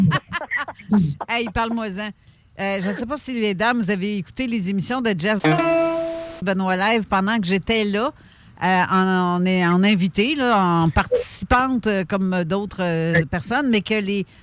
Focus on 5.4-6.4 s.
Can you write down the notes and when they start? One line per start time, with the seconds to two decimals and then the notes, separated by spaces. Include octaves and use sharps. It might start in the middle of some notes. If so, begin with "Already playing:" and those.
5.44 D#3
5.51 F4
5.58 E4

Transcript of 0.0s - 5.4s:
Hey, parle-moi-en. Euh, je ne sais pas si les dames, vous avez écouté les émissions de Jeff